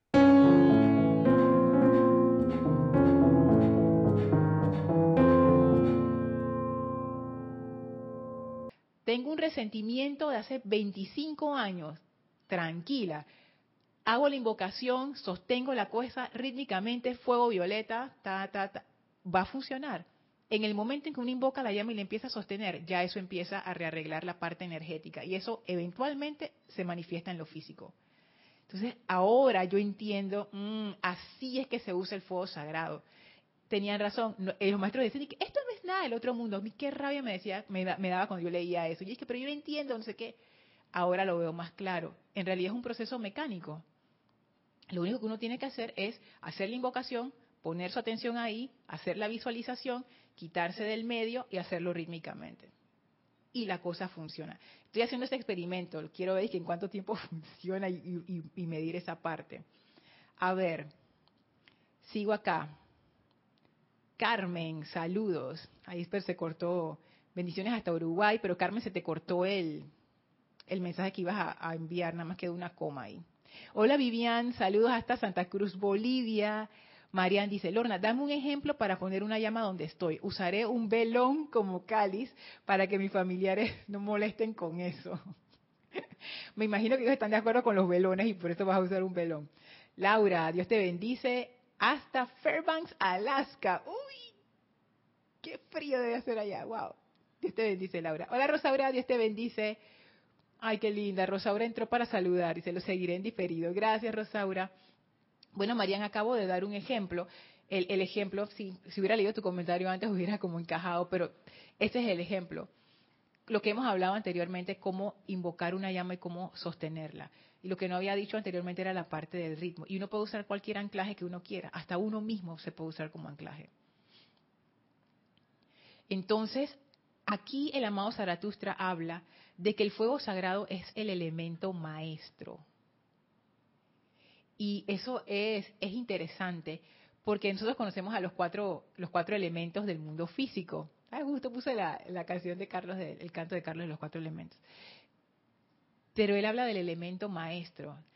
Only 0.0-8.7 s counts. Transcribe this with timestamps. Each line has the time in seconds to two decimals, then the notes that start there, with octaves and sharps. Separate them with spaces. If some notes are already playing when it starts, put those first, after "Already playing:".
0.14 G2 C#4
0.42 D3 F3
0.70 A2
0.97 E3
1.25 A#2 C4
1.53 F3
1.73 C#4
1.81 A#2 C4
2.10 F3
2.38 E2
2.65 C3 D#3
2.93 F2 C#4
3.21 C3 E3
3.49 A2
3.78 E3
4.04 G#2
4.32 D#3
4.61 G2
4.89 E3
5.16 F2 C4
5.44 D3 F3
5.72 A#2